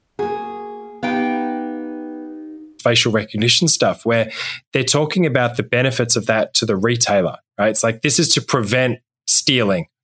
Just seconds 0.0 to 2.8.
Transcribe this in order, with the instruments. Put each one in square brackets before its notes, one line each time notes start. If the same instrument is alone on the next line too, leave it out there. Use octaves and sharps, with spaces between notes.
[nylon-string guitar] A#3 F#4 [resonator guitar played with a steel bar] G#4
[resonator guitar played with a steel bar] B3 G5 [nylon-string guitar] D#4 G4 F5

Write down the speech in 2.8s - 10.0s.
facial recognition stuff, where they're talking about the benefits of that to the retailer, right? It's like this is to prevent stealing,